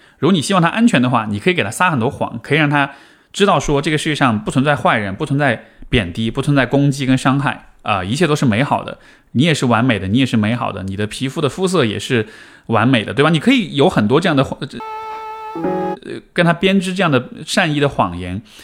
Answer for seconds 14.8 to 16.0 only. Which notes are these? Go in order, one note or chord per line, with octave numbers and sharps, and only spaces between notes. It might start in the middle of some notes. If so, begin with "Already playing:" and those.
Already playing: A4
E3
F#3 G#4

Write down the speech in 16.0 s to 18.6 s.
跟他编织这样的善意的谎言，